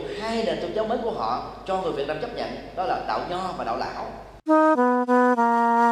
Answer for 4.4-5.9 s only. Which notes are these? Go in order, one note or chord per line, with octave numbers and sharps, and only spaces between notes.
D#4
B3
B3
A#3